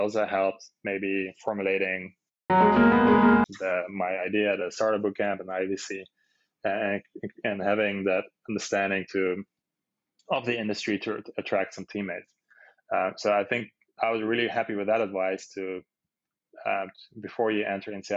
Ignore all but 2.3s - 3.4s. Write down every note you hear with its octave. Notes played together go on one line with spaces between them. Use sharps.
F#3
G#3
A#3
B3
G#3
A#3